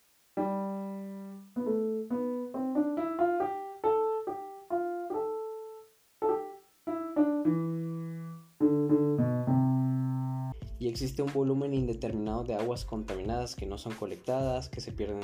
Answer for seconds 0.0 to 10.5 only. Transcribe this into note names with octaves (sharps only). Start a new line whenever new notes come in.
G3
B3
A3
B3
C4
D4
E4
F4
G4
A4
G4
F4
G4
A4
A4
G4
E4
D4
E3
D3
D3
B2
C3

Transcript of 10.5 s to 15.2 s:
y existe un volumen indeterminado de aguas contaminadas que no son colectadas, que se pierden